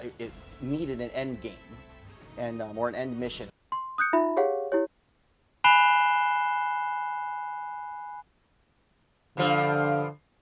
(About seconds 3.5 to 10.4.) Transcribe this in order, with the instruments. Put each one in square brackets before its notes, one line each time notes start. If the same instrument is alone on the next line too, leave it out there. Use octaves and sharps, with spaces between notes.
[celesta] C6
D#6 F#6 G6 C#7
D#4 F4 E5 B5
G4 G#4 C#5 F5 F#5
E4 G4 C#5
[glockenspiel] G#5 B5 F#6 C7 E7 G7
[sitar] G2 F3 [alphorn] D3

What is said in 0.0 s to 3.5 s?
it needed an end game and um, or an end mission.